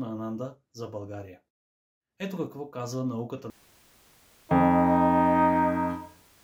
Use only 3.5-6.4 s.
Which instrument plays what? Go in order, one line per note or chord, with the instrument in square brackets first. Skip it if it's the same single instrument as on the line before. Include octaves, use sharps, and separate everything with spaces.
[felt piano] F2 [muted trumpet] D#4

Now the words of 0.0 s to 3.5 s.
на Ананда за България. Ето какво казва науката